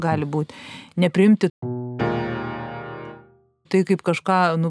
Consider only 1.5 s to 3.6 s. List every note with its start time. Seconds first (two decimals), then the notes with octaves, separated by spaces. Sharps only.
1.62 B2
1.99 D#2 A#2 G#3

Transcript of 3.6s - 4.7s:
tai kaip kažką, nu